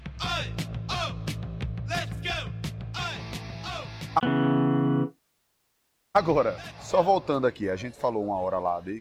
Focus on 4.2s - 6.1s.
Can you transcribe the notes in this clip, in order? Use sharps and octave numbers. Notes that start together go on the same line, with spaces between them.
C#3 E3 B3